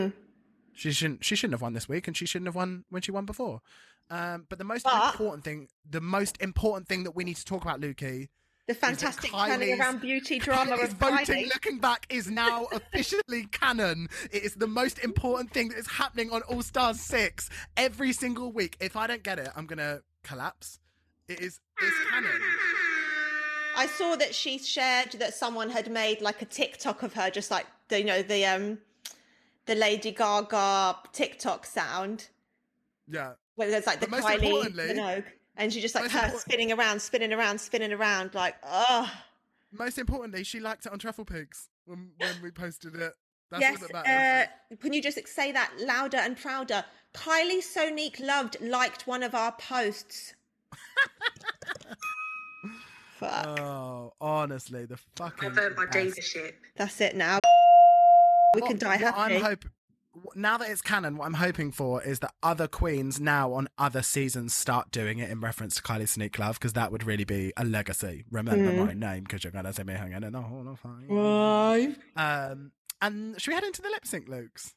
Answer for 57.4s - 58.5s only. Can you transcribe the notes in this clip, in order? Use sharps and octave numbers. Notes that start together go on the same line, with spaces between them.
F5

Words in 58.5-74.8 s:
We What- can die happy. I'm hope now that it's canon, what I'm hoping for is that other queens now on other seasons start doing it in reference to Kylie Sonique Love because that would really be a legacy. Remember Mm. my name because you're gonna see me hanging in the hall of fame. Right. Um, and should we head into the lip sync, Luke's?